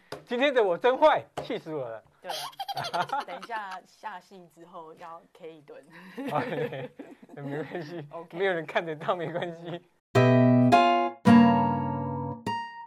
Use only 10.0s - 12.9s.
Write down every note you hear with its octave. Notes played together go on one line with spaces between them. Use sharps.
B2 G4 D#5 E5
F4 C#5 F5 G#5
G2 C#3 A#3 C#5 A5 A#5
A#5